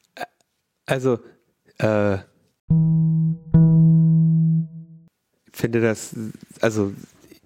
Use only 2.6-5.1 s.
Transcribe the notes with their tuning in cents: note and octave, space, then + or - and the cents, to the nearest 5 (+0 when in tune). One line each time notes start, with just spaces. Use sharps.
E3 -40
E3 -30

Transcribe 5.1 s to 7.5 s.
finde das, also